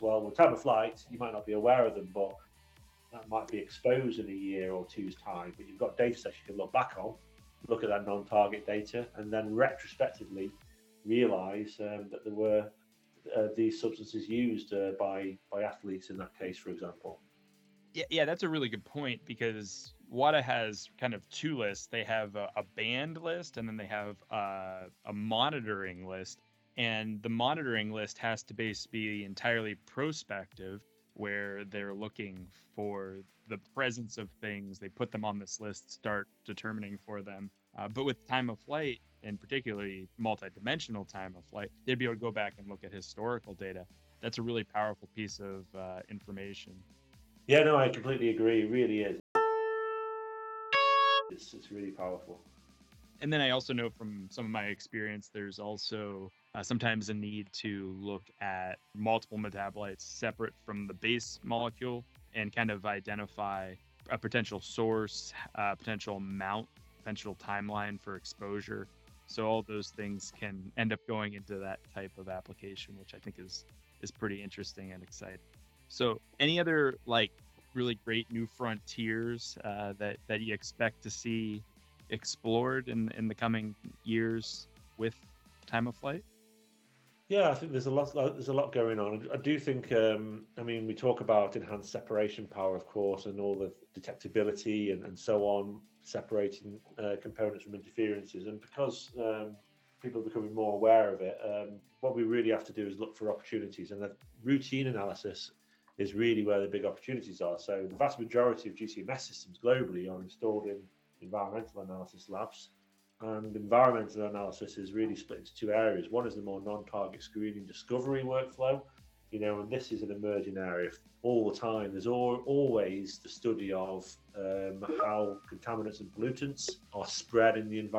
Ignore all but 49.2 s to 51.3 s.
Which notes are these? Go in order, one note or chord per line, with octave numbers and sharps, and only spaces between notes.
A4
C#5